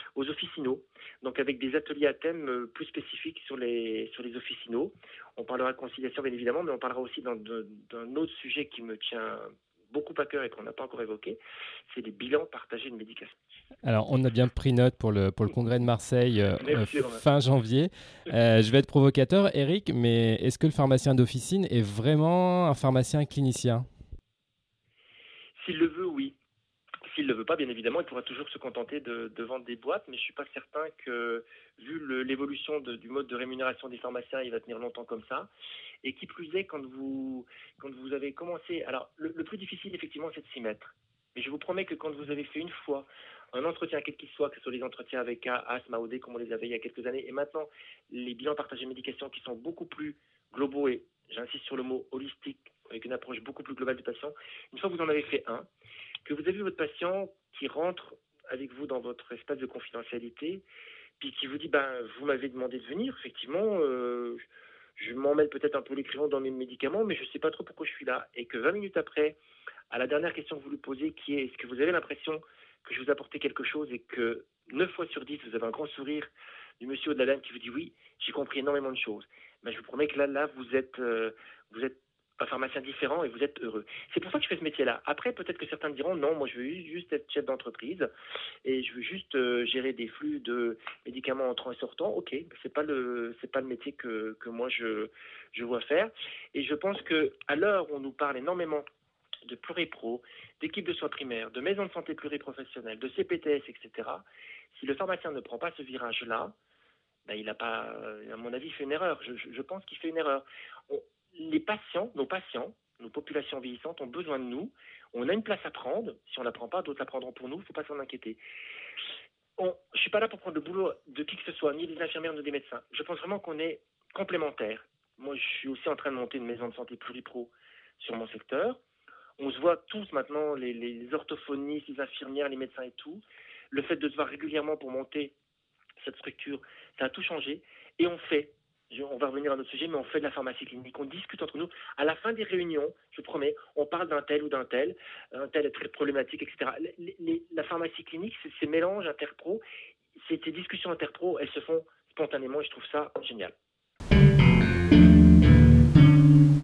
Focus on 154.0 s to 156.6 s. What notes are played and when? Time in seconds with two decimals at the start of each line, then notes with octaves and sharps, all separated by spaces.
154.11 C#2 D3 G3
154.39 F1 B2
154.60 F2
154.92 D#2 F3 A3 D4
155.42 D#2 A#2 D3 E3
155.95 D3 C#4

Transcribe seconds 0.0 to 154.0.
aux officinaux, donc avec des ateliers à thème euh, plus spécifiques sur les, sur les officinaux. On parlera de conciliation bien évidemment, mais on parlera aussi d'un autre sujet qui me tient beaucoup à cœur et qu'on n'a pas encore évoqué, c'est les bilans partagés de médication. Alors, on a bien pris note pour le, pour le congrès de Marseille euh, fin janvier. Euh, je vais être provocateur, Eric, mais est-ce que le pharmacien d'officine est vraiment un pharmacien clinicien? S'il le veut. S'il ne le veut pas, bien évidemment, il pourra toujours se contenter de, vendre des boîtes, mais je ne suis pas certain que, vu l'évolution du mode de rémunération des pharmaciens, il va tenir longtemps comme ça. Et qui plus est, quand vous, avez commencé... Alors, le, plus difficile, effectivement, c'est de s'y mettre. Mais je vous promets que quand vous avez fait une fois un entretien, quel qu'il soit, que ce soit les entretiens avec asthme, AOD, comme on les avait il y a quelques années, et maintenant les bilans partagés médication qui sont beaucoup plus globaux et j'insiste sur le mot holistique, avec une approche beaucoup plus globale du patient, une fois que vous en avez fait un, que vous avez votre patient qui rentre avec vous dans votre espace de confidentialité, puis qui vous dit, ben, vous m'avez demandé de venir, effectivement, euh, je m'emmêle peut-être un peu l'écrivant dans mes médicaments, mais je ne sais pas trop pourquoi je suis là. Et que 20 minutes après, à la dernière question que vous lui posez, qui est, est-ce que vous avez l'impression que je vous apportais quelque chose et que 9 fois sur 10, vous avez un grand sourire du monsieur ou de la qui vous dit oui, j'ai compris énormément de choses. Mais je vous promets que là, là, vous êtes, euh, vous êtes un pharmacien différent et vous êtes heureux. C'est pour ça que je fais ce métier-là. Après, peut-être que certains diront non, moi je veux juste être chef d'entreprise et je veux juste euh, gérer des flux de médicaments entrant et sortant. Ok, c'est pas le c'est pas le métier que, que moi je je vois faire. Et je pense que à l'heure où on nous parle énormément de pluripro, d'équipes de soins primaires, de maisons de santé pluriprofessionnelles, de CPTS, etc. Si le pharmacien ne prend pas ce virage-là, ben, il n'a pas, à mon avis, fait une erreur. Je pense qu'il fait une erreur les patients, nos patients, nos populations vieillissantes ont besoin de nous. On a une place à prendre. Si on ne la prend pas, d'autres la prendront pour nous. Il ne faut pas s'en inquiéter. je ne suis pas là pour prendre le boulot de qui que ce soit, ni des infirmières, ni des médecins. Je pense vraiment qu'on est complémentaires. Moi, je suis aussi en train de monter une maison de santé pluripro sur mon secteur. On se voit tous maintenant, les, les orthophonistes, les infirmières, les médecins et tout. Le fait de se voir régulièrement pour monter cette structure, ça a tout changé. Et on fait on va revenir à notre sujet, mais on fait de la pharmacie clinique, on discute entre nous. À la fin des réunions, je vous promets, on parle d'un tel ou d'un tel, un tel est très problématique, etc. la pharmacie clinique, ces mélanges interpro, ces, discussions interpro, elles se font spontanément et je trouve ça génial.